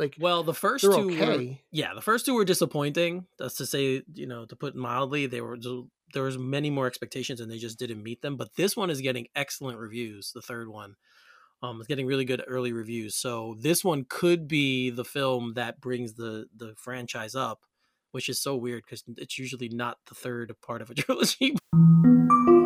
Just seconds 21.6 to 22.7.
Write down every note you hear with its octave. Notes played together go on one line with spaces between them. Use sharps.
E3
B3
D6
F4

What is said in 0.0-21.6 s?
Like, Well, the 1st they're two were yeah, the first two were disappointing. That's to say, you know, to put mildly, they were there was many more expectations and they just didn't meet them. But this one is getting excellent reviews. The third one, um, is getting really good early reviews. So this one could be the film that brings the the franchise up, which is so weird because it's usually not the third part of a trilogy.